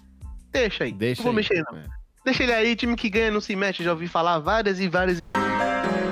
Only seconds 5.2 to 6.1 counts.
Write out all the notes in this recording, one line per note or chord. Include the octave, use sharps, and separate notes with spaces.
G#2 G3 C4 A#5 E6 G6
C5 D5 F5 G#6
E3 F#3 G#3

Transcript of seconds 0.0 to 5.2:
Deixa aí, Deixa não vou aí. mexer não. É. Deixa ele aí, time que ganha não se mexe, já ouvi falar várias e várias